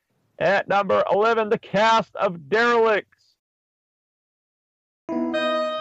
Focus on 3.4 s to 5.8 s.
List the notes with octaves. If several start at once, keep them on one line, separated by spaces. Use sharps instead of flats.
B3 D#4 E4
D#5 D#6 G6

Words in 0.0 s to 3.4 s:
At number 11, the cast of Derelicts.